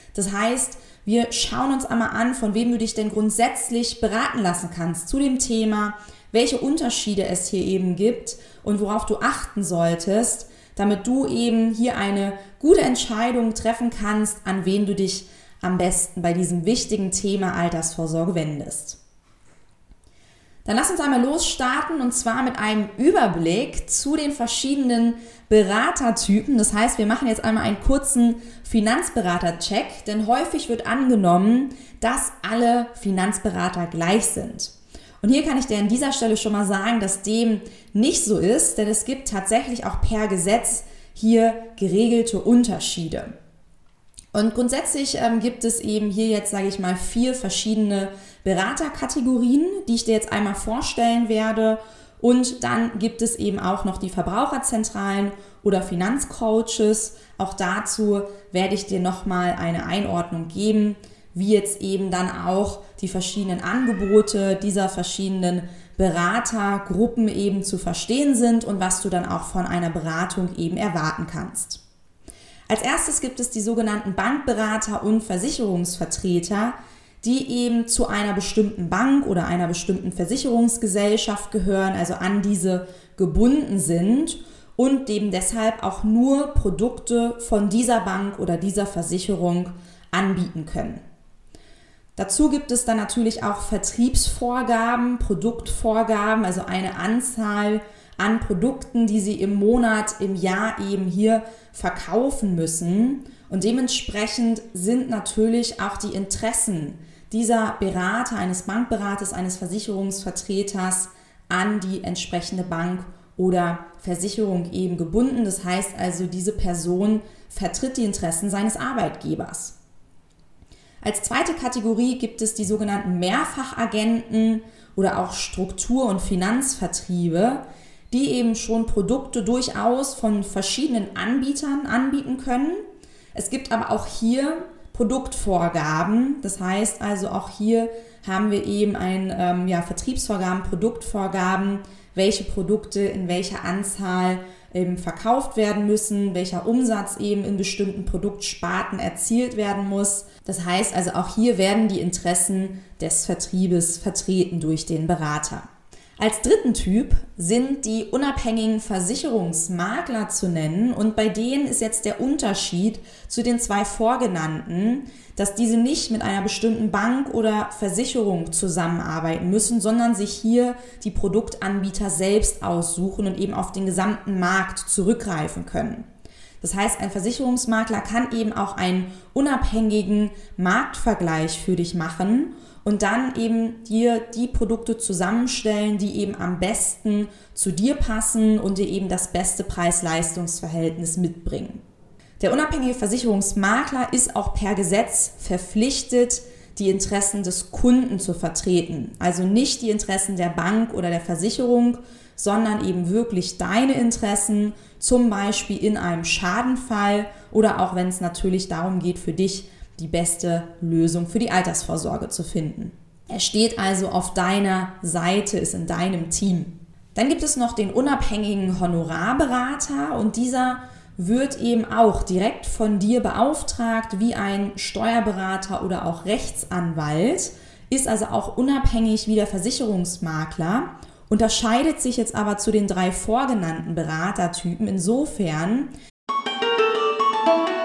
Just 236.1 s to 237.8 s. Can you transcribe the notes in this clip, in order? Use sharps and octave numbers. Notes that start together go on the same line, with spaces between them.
C#6
G5
A#4
A4
D5
C#6
A5
E4
F#4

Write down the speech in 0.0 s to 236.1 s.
Das heißt, wir schauen uns einmal an, von wem du dich denn grundsätzlich beraten lassen kannst zu dem Thema, welche Unterschiede es hier eben gibt und worauf du achten solltest, damit du eben hier eine gute Entscheidung treffen kannst, an wen du dich am besten bei diesem wichtigen Thema Altersvorsorge wendest. Dann lass uns einmal losstarten und zwar mit einem Überblick zu den verschiedenen Beratertypen. Das heißt, wir machen jetzt einmal einen kurzen Finanzberater-Check, denn häufig wird angenommen, dass alle Finanzberater gleich sind. Und hier kann ich dir an dieser Stelle schon mal sagen, dass dem nicht so ist, denn es gibt tatsächlich auch per Gesetz hier geregelte Unterschiede. Und grundsätzlich ähm, gibt es eben hier jetzt, sage ich mal, vier verschiedene Beraterkategorien, die ich dir jetzt einmal vorstellen werde. Und dann gibt es eben auch noch die Verbraucherzentralen oder Finanzcoaches. Auch dazu werde ich dir nochmal eine Einordnung geben wie jetzt eben dann auch die verschiedenen Angebote dieser verschiedenen Beratergruppen eben zu verstehen sind und was du dann auch von einer Beratung eben erwarten kannst. Als erstes gibt es die sogenannten Bankberater und Versicherungsvertreter, die eben zu einer bestimmten Bank oder einer bestimmten Versicherungsgesellschaft gehören, also an diese gebunden sind und dem deshalb auch nur Produkte von dieser Bank oder dieser Versicherung anbieten können. Dazu gibt es dann natürlich auch Vertriebsvorgaben, Produktvorgaben, also eine Anzahl an Produkten, die sie im Monat, im Jahr eben hier verkaufen müssen. Und dementsprechend sind natürlich auch die Interessen dieser Berater, eines Bankberaters, eines Versicherungsvertreters an die entsprechende Bank oder Versicherung eben gebunden. Das heißt also, diese Person vertritt die Interessen seines Arbeitgebers. Als zweite Kategorie gibt es die sogenannten Mehrfachagenten oder auch Struktur- und Finanzvertriebe, die eben schon Produkte durchaus von verschiedenen Anbietern anbieten können. Es gibt aber auch hier Produktvorgaben. Das heißt also auch hier haben wir eben ein ähm, ja, Vertriebsvorgaben, Produktvorgaben, welche Produkte in welcher Anzahl eben verkauft werden müssen, welcher Umsatz eben in bestimmten Produktsparten erzielt werden muss. Das heißt also auch hier werden die Interessen des Vertriebes vertreten durch den Berater. Als dritten Typ sind die unabhängigen Versicherungsmakler zu nennen und bei denen ist jetzt der Unterschied zu den zwei vorgenannten, dass diese nicht mit einer bestimmten Bank oder Versicherung zusammenarbeiten müssen, sondern sich hier die Produktanbieter selbst aussuchen und eben auf den gesamten Markt zurückgreifen können. Das heißt, ein Versicherungsmakler kann eben auch einen unabhängigen Marktvergleich für dich machen und dann eben dir die Produkte zusammenstellen, die eben am besten zu dir passen und dir eben das beste Preis-Leistungs-Verhältnis mitbringen. Der unabhängige Versicherungsmakler ist auch per Gesetz verpflichtet, die Interessen des Kunden zu vertreten. Also nicht die Interessen der Bank oder der Versicherung, sondern eben wirklich deine Interessen, zum Beispiel in einem Schadenfall oder auch wenn es natürlich darum geht, für dich die beste Lösung für die Altersvorsorge zu finden. Er steht also auf deiner Seite, ist in deinem Team. Dann gibt es noch den unabhängigen Honorarberater und dieser wird eben auch direkt von dir beauftragt wie ein Steuerberater oder auch Rechtsanwalt, ist also auch unabhängig wie der Versicherungsmakler, unterscheidet sich jetzt aber zu den drei vorgenannten Beratertypen insofern,